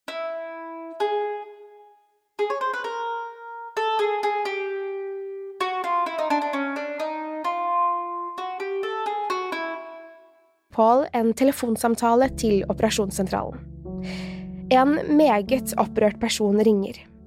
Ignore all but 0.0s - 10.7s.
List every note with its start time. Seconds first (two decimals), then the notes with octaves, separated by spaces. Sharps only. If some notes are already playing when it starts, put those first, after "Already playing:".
0.08 E4
1.00 G#4
2.39 G#4
2.50 C#5
2.61 C5
2.73 B4
2.84 A#4
3.77 A4
3.99 G#4
4.23 G#4
4.45 G4
5.61 F#4
5.84 F4
6.06 E4
6.18 D#4
6.30 D4
6.42 D4
6.53 C#4
6.76 D4
7.00 D#4
7.44 F4
8.38 F#4
8.60 G4
8.83 A4
9.06 G#4
9.30 F#4
9.52 E4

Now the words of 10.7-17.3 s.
Paul en telefonsamtale til operasjonssentralen. En meget opprørt person ringer.